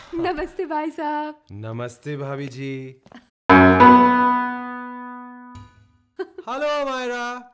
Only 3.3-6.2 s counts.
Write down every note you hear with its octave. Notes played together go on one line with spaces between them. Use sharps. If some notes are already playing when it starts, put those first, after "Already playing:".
F#2
B3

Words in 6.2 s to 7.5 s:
Hello, Myra.